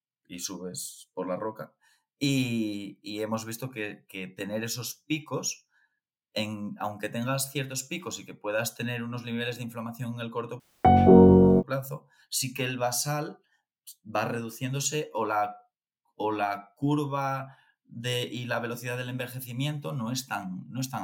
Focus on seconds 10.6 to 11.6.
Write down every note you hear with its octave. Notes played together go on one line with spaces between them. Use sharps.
F#1 F#5
F#2 F#3 A#3
F#1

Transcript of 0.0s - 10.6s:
y subes por la roca. Y, hemos visto que, que, tener esos picos aunque tengas ciertos picos y que puedas tener unos niveles de inflamación en el corto